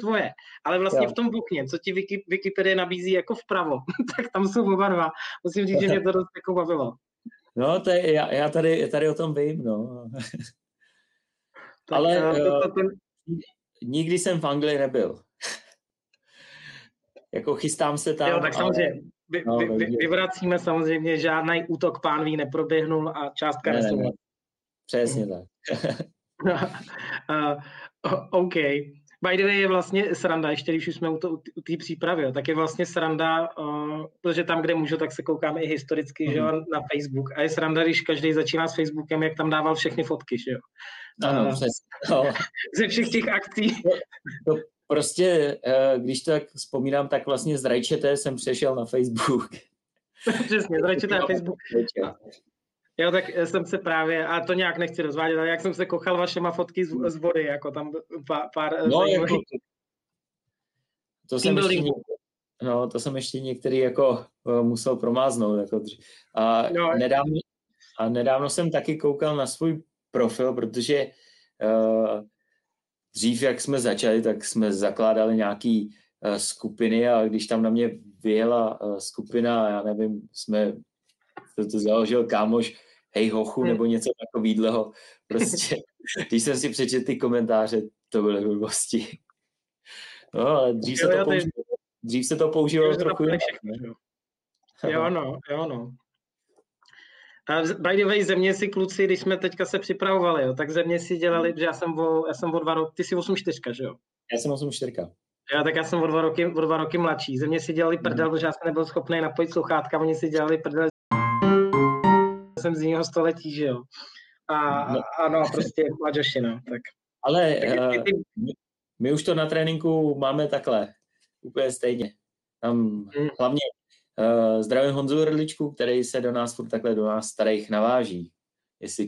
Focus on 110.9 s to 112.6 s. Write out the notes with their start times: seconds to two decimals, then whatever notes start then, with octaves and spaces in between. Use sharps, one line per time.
111.11 A#2 C6
111.42 G3
111.73 C#3 C6
112.04 G3 A#5